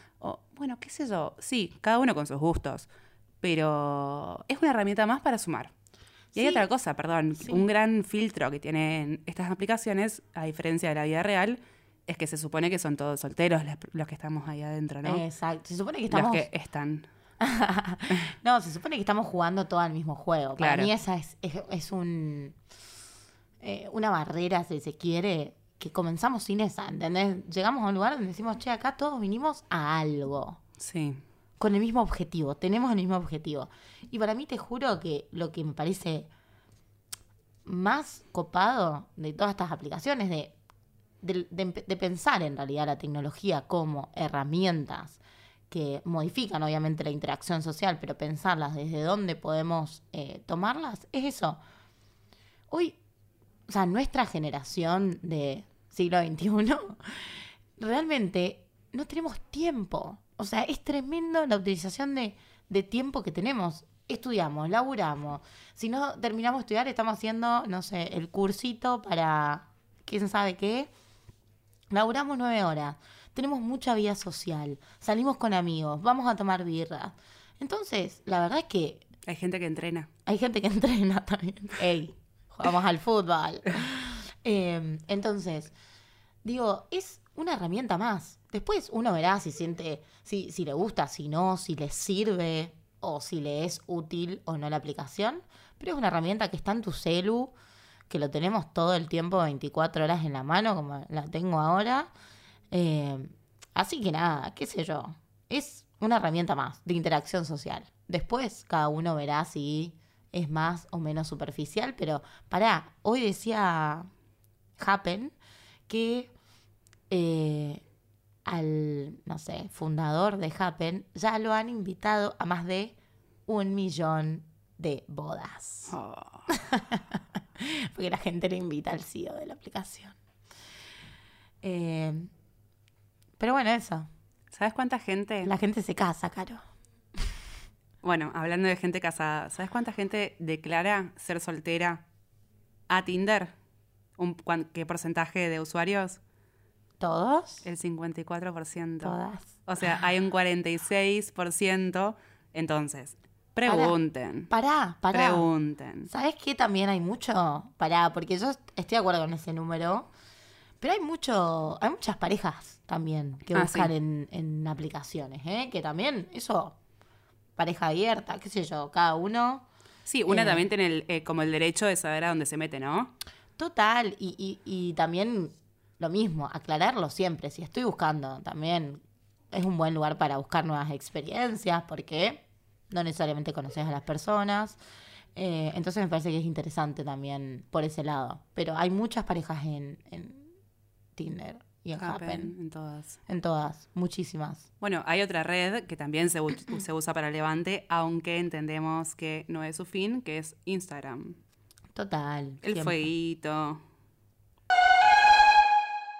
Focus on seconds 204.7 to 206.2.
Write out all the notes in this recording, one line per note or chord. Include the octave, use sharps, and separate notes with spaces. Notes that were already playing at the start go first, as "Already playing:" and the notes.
Already playing: F#5
G#5